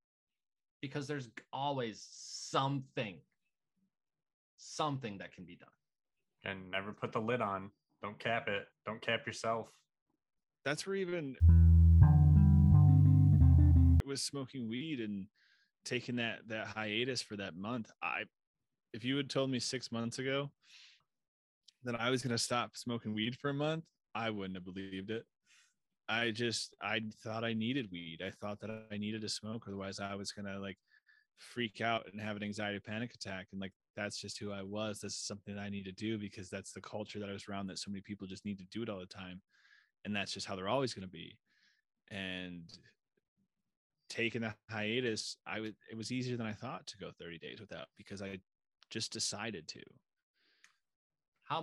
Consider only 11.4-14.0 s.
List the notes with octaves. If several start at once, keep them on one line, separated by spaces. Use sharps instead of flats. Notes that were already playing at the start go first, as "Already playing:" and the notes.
Already playing: E2
E3
E2 D3
G3
G2 D3
C4
C4
A3
E2 C3 C4
D4
C4